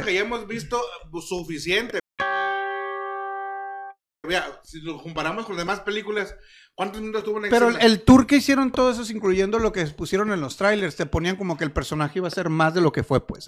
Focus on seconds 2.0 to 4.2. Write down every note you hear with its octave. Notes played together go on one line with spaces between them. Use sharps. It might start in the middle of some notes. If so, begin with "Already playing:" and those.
G4 C#5